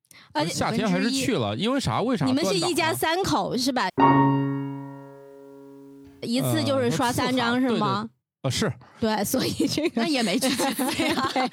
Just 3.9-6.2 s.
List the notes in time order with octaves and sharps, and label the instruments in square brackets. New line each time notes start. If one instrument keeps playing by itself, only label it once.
[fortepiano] C#3 A#5 C#6